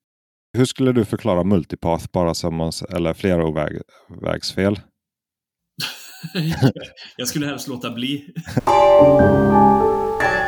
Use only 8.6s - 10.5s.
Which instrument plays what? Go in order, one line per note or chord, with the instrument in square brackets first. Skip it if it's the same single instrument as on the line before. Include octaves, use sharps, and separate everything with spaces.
[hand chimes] F4 G#5 [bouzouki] G4 D5 [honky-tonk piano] A5 C6
[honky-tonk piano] C#3 D4 [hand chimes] A4
[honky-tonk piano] C#2 G#2 [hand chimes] G6
[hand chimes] G#5 A5 D6
[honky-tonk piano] A4
[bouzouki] F#3 D4 [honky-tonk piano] G5 G#6 A6